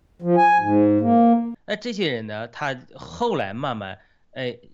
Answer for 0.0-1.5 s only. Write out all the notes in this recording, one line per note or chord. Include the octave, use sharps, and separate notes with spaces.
F3
G#5
G#2
A#3